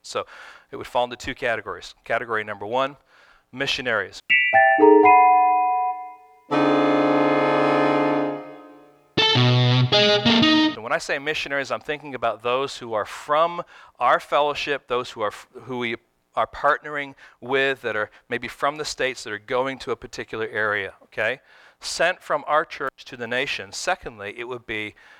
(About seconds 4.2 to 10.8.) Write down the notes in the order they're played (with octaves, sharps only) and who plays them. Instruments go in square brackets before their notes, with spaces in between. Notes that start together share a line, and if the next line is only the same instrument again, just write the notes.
[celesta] B6 C#7 D7 E7 F7
E5 G5 A6
D#4 G#4 A4 A#5
F#5 B5 C7 D#7
[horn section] D3 C4 D4 D#4 F4 G#4
[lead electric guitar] A4 A5
B2
G#4 D#5
A#3 A4
D#4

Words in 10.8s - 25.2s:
And when I say missionaries, I'm thinking about those who are from our fellowship, those who are who we are partnering with that are maybe from the states that are going to a particular area, okay? Sent from our church to the nation. Secondly, it would be